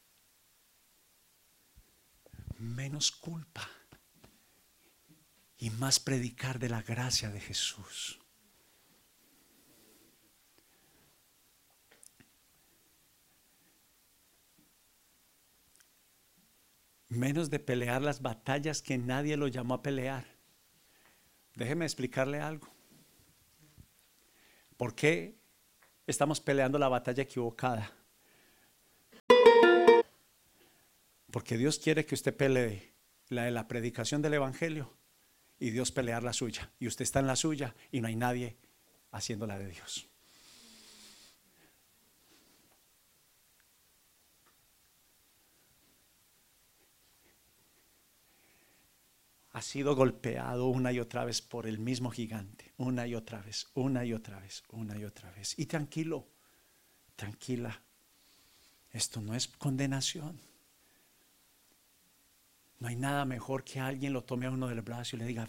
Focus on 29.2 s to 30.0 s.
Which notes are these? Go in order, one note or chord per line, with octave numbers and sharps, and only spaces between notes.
B4
A#4
F4
A#4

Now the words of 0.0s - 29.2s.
Menos culpa y más predicar de la gracia de Jesús. Menos de pelear las batallas que nadie lo llamó a pelear. Déjeme explicarle algo. ¿Por qué estamos peleando la batalla equivocada?